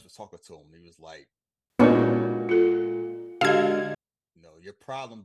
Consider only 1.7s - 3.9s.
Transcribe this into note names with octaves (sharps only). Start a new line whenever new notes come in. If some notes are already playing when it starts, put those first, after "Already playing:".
A#2 G#3 B3 C#4 D4 E4 F#4 A#4
F4 A4
D3 G#3 F#4 G4 F5 G#6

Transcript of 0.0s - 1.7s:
was talking to him. And he was like,